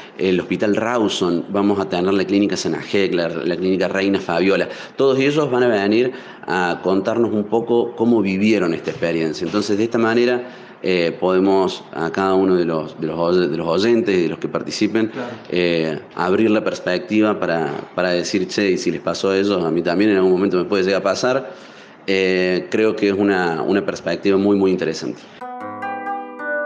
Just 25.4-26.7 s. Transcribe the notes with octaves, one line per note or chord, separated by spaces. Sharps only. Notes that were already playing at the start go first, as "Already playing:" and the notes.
B3
G#2
G4
G4
D4